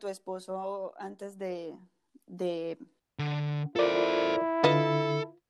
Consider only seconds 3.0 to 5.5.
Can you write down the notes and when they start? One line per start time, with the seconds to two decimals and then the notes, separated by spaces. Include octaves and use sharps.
3.19 D3
3.76 E4 F4 A4 A#4 C5 D5
4.64 D3 F4 A4 B4 D#5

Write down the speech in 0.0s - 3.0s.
tu esposo antes de, de,